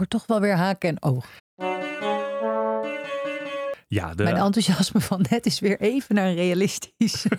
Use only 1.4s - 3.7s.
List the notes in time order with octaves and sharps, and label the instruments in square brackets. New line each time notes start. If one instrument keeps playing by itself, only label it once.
[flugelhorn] F#3 [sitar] D4
[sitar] D4
[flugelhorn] G#3 [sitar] C#4
[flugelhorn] A3
[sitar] D4
C#4
D4
D4
C#4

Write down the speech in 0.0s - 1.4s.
hoor toch wel weer haken en oog.